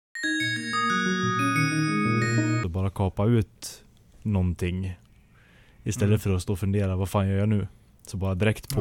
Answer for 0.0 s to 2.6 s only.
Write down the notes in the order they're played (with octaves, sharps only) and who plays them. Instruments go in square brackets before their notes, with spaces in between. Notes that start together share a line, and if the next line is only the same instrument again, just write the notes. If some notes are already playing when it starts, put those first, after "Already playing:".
[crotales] A#6
[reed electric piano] D#4 [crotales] G#6
[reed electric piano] A#2 [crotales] C#7
[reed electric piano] A#3 [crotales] G#6
[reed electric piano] A#3 [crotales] D#6
[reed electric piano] F#3 [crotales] F#6
[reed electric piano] F#3
A#2
[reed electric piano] C#4 [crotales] D#7
[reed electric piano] D#3 [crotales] C#7
[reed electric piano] D#4
G#3
A#2
[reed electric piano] A#2 [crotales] A#6
[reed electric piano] D#4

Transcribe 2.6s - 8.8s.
att bara kapa ut någonting. Istället Mm. för att stå och fundera, vad fan gör jag nu? Så bara direkt på.